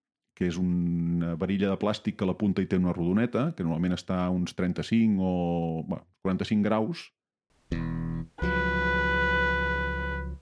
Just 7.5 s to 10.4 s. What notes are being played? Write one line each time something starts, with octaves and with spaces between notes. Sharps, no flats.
E1 E2
C#2 F3 F#3 B4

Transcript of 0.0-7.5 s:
que és una varilla de plàstic que a la punta hi té una rodoneta, que normalment està a uns 35 o bueno, 45 graus,